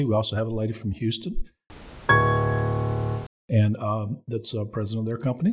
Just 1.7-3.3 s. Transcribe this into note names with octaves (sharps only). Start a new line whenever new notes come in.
D1 C#6 G#6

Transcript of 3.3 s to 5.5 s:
and um, that's president of their company.